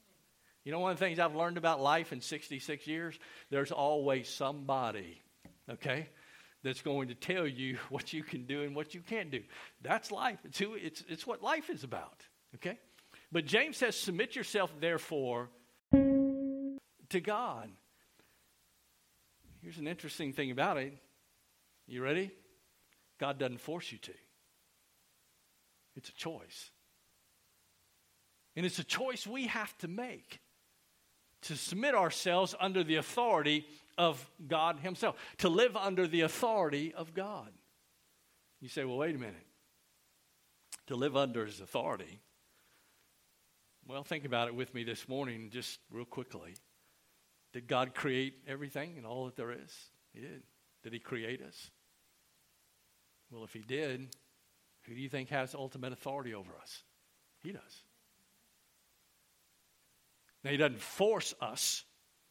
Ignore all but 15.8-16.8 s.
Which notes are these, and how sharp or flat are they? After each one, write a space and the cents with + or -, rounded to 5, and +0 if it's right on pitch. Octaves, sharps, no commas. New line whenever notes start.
C#4 -35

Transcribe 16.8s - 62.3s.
to God. Here's an interesting thing about it. You ready? God doesn't force you to, it's a choice. And it's a choice we have to make to submit ourselves under the authority of God Himself, to live under the authority of God. You say, well, wait a minute. To live under His authority. Well, think about it with me this morning, just real quickly. Did God create everything and all that there is? He did. Did He create us? Well, if He did, who do you think has ultimate authority over us? He does. Now, He doesn't force us